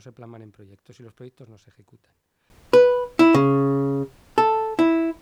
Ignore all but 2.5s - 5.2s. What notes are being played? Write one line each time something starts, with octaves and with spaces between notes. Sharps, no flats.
B4
E4
C#3
A4
E4